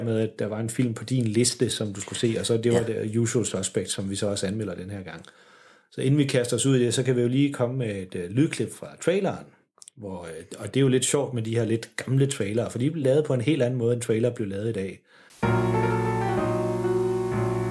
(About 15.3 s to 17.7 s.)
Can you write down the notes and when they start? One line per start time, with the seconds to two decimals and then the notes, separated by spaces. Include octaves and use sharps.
15.43 A#1 A#2 F#3 A#4
15.74 A4
15.83 A#4
15.90 A4
16.05 A4
16.21 G4
16.28 F#4
16.36 A#1 A#2 F#3 D#4
16.84 F#4
17.31 A#1 A#2 F#3